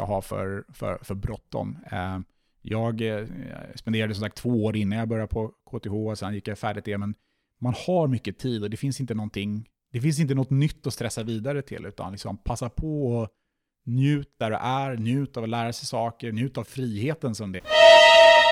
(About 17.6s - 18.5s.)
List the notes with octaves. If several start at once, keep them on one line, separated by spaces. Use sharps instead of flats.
D#5 E5 A#5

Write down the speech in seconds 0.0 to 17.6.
ha för, för, för bråttom. Eh, jag eh, spenderade som sagt två år innan jag började på KTH, och sen gick jag färdigt det, men man har mycket tid och det finns inte någonting, det finns inte något nytt att stressa vidare till, utan liksom passa på och njut där du är, njut av att lära sig saker, njut av friheten som det